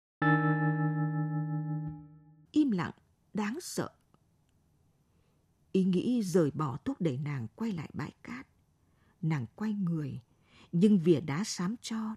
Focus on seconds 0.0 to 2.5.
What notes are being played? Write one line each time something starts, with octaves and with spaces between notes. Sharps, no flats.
D#3 D4 G#5 E6 A6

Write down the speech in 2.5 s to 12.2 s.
im lặng, đáng sợ. Ý nghĩ rời bỏ thúc đẩy nàng quay lại bãi cát. Nàng quay người, nhưng vỉa đá xám cho